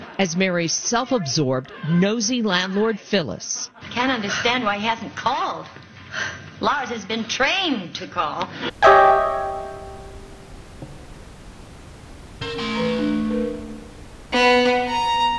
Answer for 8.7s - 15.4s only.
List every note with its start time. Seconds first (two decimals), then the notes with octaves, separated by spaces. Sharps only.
8.83 G4 C#5 D#5 E5 G5 G#5
12.42 C4 C#4 A#4
12.59 A3 C6
12.75 E3 B4 A#5
12.99 D4
13.30 A#4 B4
14.32 B3
14.88 A#5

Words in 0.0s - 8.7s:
as Mary's self absorbed, nosy landlord Phyllis. Can't understand why he hasn't called. Lars has been trained to call.